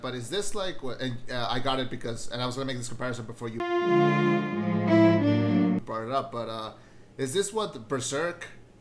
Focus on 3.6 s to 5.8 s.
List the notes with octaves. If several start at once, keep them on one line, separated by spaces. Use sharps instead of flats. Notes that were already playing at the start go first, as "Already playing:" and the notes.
Already playing: F4
D3 F3 G#3
A2 F3 G#3
E4
A2 F#3 A#3 D4